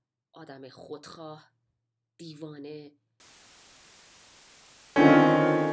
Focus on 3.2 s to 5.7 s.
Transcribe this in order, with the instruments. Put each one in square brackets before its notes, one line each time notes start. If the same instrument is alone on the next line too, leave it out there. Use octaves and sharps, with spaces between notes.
[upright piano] D3 F4 [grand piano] D#3 C4 C#4